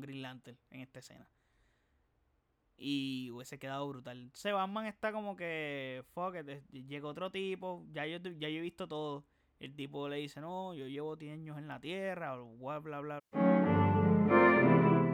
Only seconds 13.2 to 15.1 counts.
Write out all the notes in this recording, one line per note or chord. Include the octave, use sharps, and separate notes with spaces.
D#3 F#3 A3 C#4
G2 D3 F3 A#3 D4
D3 F3 G#3
A3 C4 F4 A#4 D5
C3 E3 G#3 B3 E4